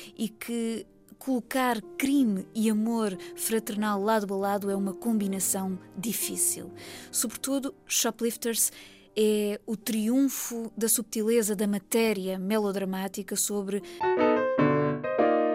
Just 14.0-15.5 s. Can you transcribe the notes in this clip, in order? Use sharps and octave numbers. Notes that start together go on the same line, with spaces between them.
F#4 A5
B3 D#4 A4
C5
G1 B2 D3
C5 D#5
A#3 D#4 F4 D5